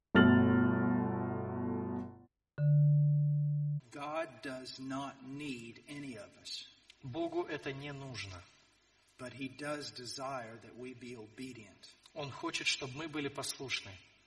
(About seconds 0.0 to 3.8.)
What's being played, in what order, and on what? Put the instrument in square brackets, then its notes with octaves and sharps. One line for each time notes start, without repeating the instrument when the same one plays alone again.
[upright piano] G1 B2 A3 F6 A6 F#7
[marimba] D3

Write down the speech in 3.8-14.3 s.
God does not need any of us, Богу это не нужно. but He does desire that we be obedient. Он хочет, чтобы мы были послушны.